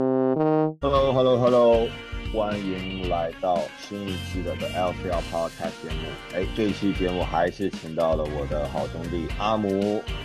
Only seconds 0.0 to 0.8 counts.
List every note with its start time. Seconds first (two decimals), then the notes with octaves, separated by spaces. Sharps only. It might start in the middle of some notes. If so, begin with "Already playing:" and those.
Already playing: C3
0.36 D#3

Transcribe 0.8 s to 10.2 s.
Hello，Hello，Hello，欢迎来到新一期的 The LCL Podcast 节目。哎，这一期节目还是请到了我的好兄弟阿姆